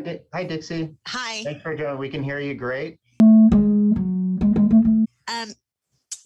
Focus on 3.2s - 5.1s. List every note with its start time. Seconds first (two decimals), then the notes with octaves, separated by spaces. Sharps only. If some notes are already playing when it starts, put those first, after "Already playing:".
Already playing: A3
3.52 G#3
3.96 F#3
4.41 G#3
4.56 G#3
4.71 A3
4.85 A3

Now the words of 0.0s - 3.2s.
Di- Hi, Dixie. Hi. Thanks for joining. We can hear you great.